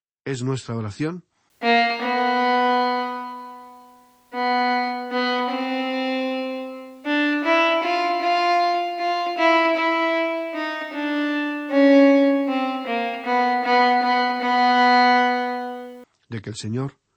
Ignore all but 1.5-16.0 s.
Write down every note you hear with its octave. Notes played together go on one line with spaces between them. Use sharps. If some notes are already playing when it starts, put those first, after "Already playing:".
A#3
B3
B3
B3
C4
D4
E4
F4
F4
F4
E4
E4
D#4
D4
C#4
C4
A#3
B3
B3
B3
B3